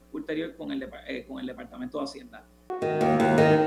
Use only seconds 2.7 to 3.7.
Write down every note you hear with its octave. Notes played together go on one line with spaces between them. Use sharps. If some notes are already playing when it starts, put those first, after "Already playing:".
Already playing: F#4
D#3
D#2
D#2
D#3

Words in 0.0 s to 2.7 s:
ulterior con el, con el Departamento de Hacienda.